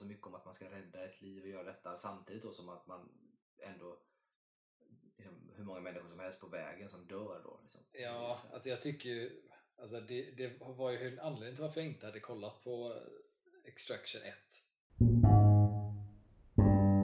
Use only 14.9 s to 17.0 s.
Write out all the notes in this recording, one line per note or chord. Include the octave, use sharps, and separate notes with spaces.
A#2
G#2
G2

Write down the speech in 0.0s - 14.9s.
så mycket om att man ska rädda ett liv och göra detta samtidigt då som att man ändå liksom, hur många människor som helst på vägen som dör då. Liksom. Ja, alltså jag tycker ju, alltså det, det var ju en anledning till varför jag inte hade kollat på Extraction 1